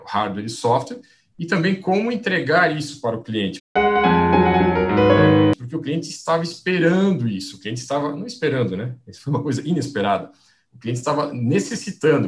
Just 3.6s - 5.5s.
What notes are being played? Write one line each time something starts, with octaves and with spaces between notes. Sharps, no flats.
G#3 F#5
F#5
F2 G#5
F#3 G#5
F#5
G#5
F#3
A#4
G#2
B4
C#5
D#3
B4